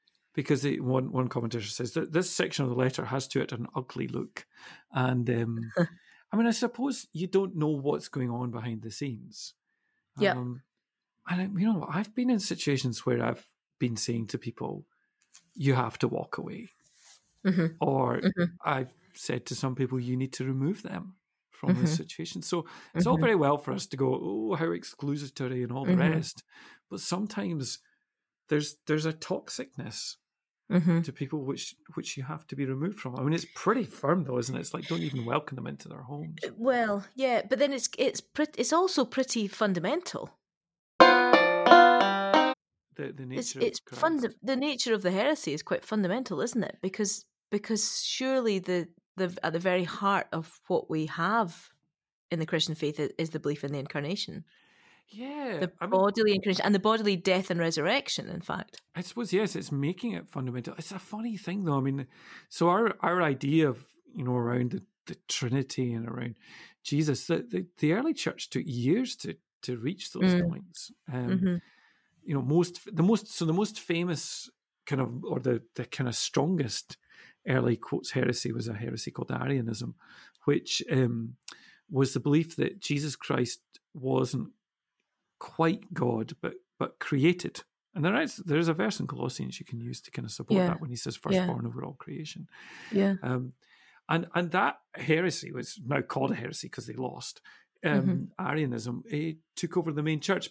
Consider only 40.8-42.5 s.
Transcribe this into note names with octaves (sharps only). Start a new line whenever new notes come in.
B3 F4 C5
F3 D5
B3 F4
G3
C4 D#4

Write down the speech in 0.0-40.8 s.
because it, one one commentator says that this section of the letter has to it an ugly look, and um, I mean, I suppose you don't know what's going on behind the scenes. Yeah. Um, and you know, I've been in situations where I've been saying to people, "You have to walk away," mm-hmm. or mm-hmm. I've said to some people, "You need to remove them." From mm-hmm. this situation. So it's all mm-hmm. very well for us to go, oh, how exclusatory and all the mm-hmm. rest. But sometimes there's there's a toxicness Mm-hmm. to people which which you have to be removed from. I mean, it's pretty firm though, isn't it? It's like don't even welcome them into their homes. Well, yeah, but then it's it's pre- it's also pretty fundamental